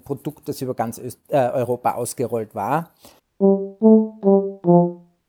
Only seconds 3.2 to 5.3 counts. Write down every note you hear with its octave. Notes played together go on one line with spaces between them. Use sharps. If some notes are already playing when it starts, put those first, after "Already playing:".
G3
A3
G3
F3